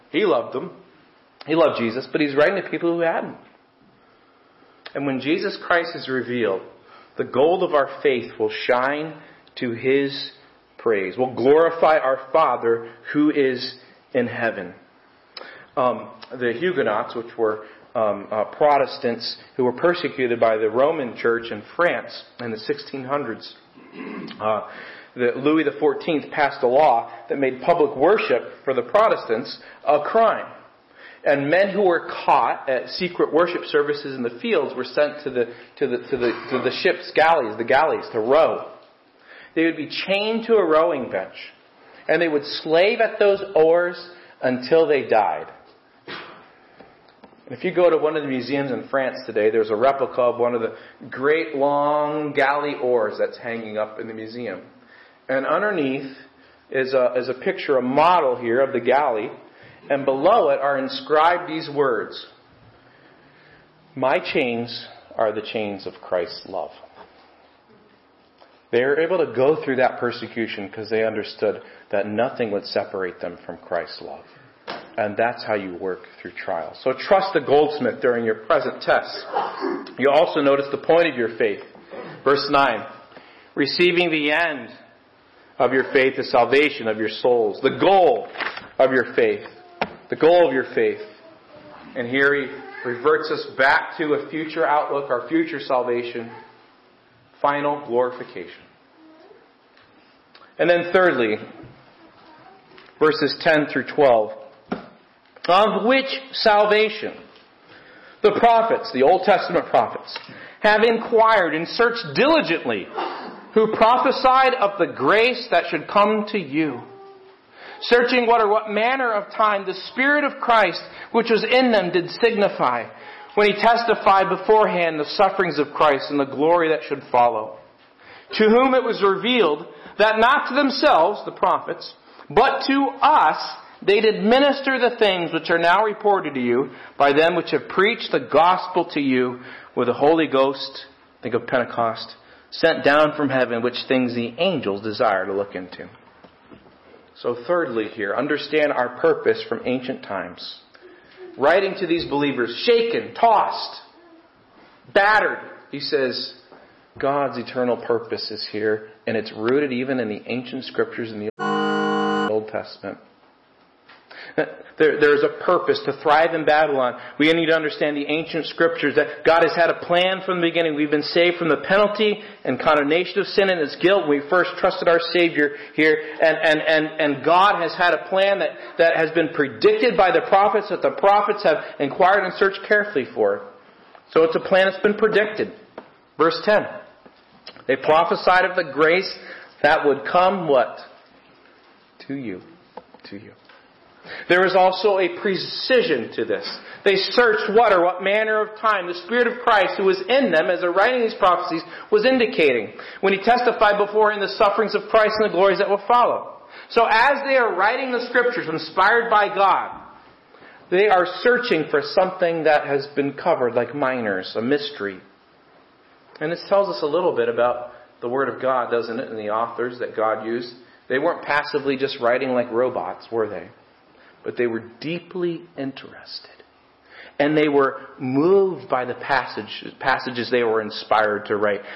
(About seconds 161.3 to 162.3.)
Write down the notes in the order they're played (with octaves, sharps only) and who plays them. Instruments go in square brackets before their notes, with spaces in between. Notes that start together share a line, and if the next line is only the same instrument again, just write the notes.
[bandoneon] D#3 G#3 F#4 F#6